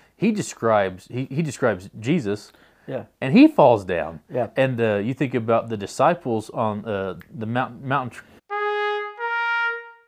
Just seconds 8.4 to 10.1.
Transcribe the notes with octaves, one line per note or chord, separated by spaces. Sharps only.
G#4
A#4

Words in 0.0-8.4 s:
He describes he, he describes Jesus Yeah. and he falls down. Yeah. And uh, you think about the disciples on uh, the mountain, mountain tr-